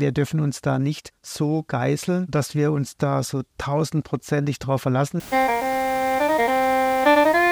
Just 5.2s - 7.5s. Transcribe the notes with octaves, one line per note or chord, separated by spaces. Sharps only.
C4
A#3
C4
D4
D#4
A#3
C4
D4
D4
D#4
F4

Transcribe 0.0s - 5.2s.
wir dürfen uns da nicht so geißeln, dass wir uns da so tausendprozentig drauf verlassen.